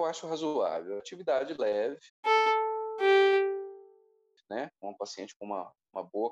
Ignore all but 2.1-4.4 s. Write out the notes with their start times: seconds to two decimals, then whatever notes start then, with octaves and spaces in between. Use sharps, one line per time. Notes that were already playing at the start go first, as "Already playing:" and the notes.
2.26 A4
3.01 G4